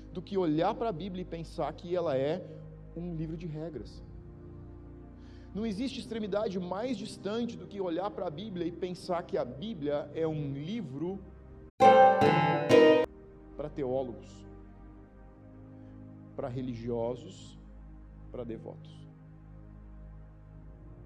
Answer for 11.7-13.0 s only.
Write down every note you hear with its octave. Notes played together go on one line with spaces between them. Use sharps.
G3 A4 C5 G5
D3 E3
D#4 E4 A#4 B4 D#5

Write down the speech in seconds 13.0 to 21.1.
para teólogos, para religiosos, para devotos.